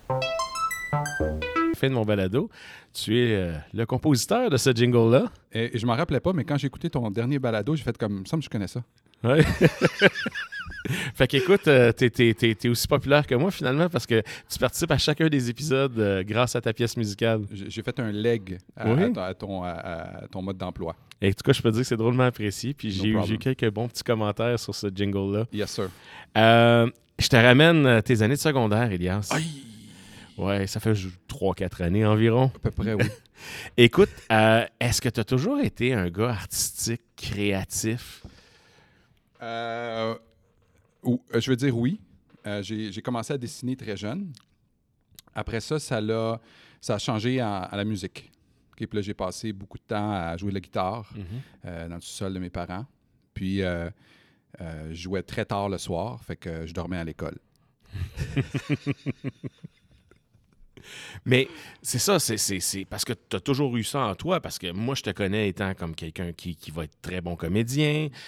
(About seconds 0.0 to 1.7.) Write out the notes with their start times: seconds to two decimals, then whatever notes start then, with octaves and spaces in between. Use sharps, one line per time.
0.10 C3
0.22 E5
0.39 C6
0.55 E6
0.71 B6
0.93 D3
1.06 G6
1.20 D#2
1.42 B4
1.56 E4